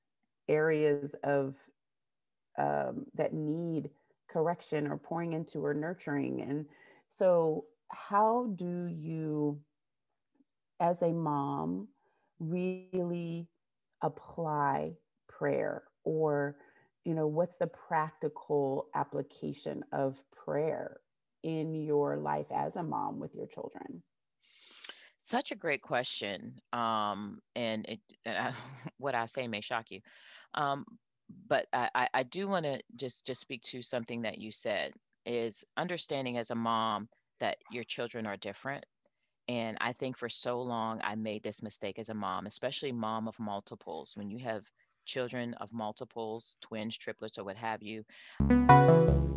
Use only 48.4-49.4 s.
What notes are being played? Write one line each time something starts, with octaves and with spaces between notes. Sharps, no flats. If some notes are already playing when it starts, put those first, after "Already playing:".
Already playing: C#2
B3
C#3 F#4 B4
E3
C#2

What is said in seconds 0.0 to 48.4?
areas of um, that need correction or pouring into or nurturing. And so, how do you, as a mom, really apply prayer or you know what's the practical application of prayer in your life as a mom with your children? Such a great question. Um, and it, uh, what i say may shock you. Um, but i, I do want to just just speak to something that you said is understanding as a mom that your children are different. And i think for so long i made this mistake as a mom especially mom of multiples. When you have children of multiples, twins, triplets, or what have you,